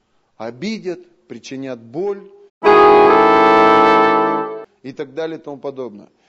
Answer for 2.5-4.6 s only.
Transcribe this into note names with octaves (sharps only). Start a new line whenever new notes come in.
D#3 G#3 C#4 E4 F#4 G#4
G4 A4